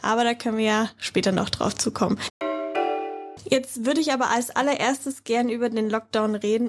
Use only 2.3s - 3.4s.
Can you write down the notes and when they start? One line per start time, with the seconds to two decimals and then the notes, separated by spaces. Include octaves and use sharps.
2.41 D#4 G4 C#5 E5
2.75 F4 G4 A4 D5 F#5 G5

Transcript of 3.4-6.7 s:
Jetzt würde ich aber als allererstes gern über den Lockdown reden.